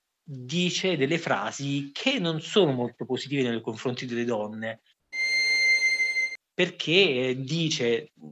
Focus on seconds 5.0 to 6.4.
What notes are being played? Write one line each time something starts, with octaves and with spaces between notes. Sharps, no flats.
C7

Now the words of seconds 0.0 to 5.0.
dice delle frasi che non sono molto positive nei confronti delle donne,